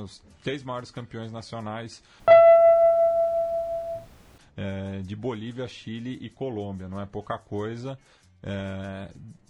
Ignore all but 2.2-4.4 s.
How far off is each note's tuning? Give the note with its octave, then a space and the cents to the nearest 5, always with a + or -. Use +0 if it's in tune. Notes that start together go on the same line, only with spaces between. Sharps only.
E5 +25